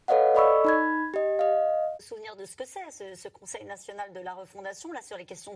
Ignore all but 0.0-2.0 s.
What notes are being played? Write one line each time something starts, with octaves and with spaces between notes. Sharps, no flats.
A4 B4 C#5 D#5 F5 F#5
A4 D5 D#5 B5 C#6 E6
D#4 B5 G#6
G4 D#5
D#5 F5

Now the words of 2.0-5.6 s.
souvenir de ce que c'est, ce, Conseil national de la refondation, là, sur les questions